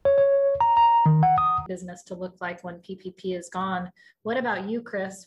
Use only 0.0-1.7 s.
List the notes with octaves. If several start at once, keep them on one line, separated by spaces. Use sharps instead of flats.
C#5
C#5
A#5
A#5
D#3
F#5
D#6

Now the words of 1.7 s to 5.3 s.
business to look like when ppp is gone. What about you chris?